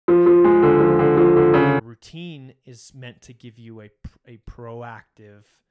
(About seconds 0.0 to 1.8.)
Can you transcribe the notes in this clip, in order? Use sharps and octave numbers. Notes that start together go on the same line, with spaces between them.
F3
F3
G#3
D3
F3
D3
F3
D3
C#3